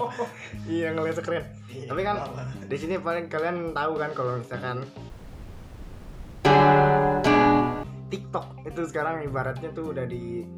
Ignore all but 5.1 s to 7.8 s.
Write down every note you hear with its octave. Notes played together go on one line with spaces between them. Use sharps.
D3 F#3 G3 D4 G#4
B2 G#3 D4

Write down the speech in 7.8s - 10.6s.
TikTok itu sekarang ibaratnya tuh udah di